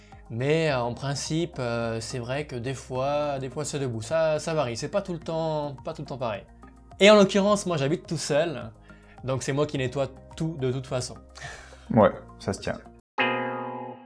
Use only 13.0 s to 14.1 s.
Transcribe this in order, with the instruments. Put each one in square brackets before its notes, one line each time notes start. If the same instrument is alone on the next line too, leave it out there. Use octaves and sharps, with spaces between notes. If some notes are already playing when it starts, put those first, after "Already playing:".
[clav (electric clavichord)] B2 A#3 C4 G#4